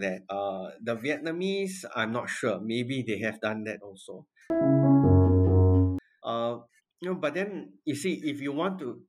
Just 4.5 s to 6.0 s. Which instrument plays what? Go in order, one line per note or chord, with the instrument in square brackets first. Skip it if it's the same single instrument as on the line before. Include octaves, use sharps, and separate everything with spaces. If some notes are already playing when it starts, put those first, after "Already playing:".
Already playing: [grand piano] E4
C#3
C#4
F#2
F#2
F#2
C#4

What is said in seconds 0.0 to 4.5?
that. Uh, the Vietnamese, I'm not sure. Maybe they have done that also.